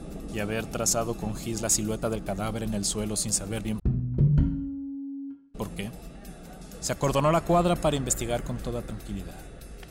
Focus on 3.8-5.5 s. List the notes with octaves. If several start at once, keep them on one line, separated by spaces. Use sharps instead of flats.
B1
D3
C#4